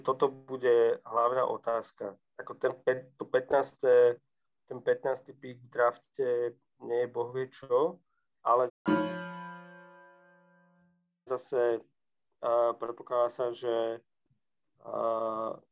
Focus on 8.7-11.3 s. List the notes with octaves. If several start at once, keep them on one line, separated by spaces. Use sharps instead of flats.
F3 C#5 B5 F6